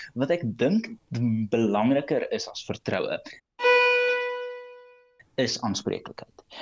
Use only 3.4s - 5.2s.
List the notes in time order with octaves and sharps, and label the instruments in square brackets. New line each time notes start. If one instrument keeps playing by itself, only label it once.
[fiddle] B4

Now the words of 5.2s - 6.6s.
is aanspreeklikheid.